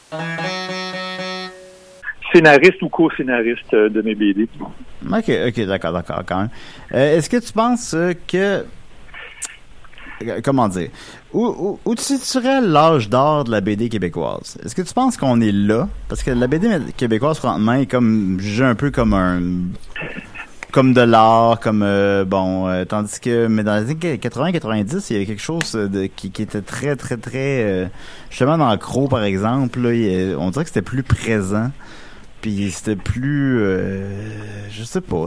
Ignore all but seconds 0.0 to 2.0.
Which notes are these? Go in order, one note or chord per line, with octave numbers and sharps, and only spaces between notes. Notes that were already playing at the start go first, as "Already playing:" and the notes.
D#3
E3
E3
F#3
F#3
F#3
F#3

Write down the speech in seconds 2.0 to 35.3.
scénariste ou co-scénariste de mes BD. Ok, ok, d'accord, d'accord, quand même. Est-ce que tu penses que. Euh, Comment dire? Où, tu situerais l'âge d'or de la BD québécoise? Est-ce que tu penses qu'on est là? Parce que la BD québécoise, franchement, est comme jugée un peu comme un. Comme de l'art, comme. euh, bon, euh, tandis que. Mais dans les années 80-90, il y avait quelque chose de, qui, était très, très, très. euh, justement, dans Crow, par exemple, on dirait que c'était plus présent. Puis c'était plus. je sais pas.